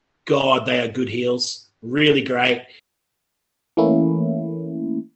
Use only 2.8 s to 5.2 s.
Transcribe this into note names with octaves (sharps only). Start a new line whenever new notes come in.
E3 A3 A#3 C#4 E4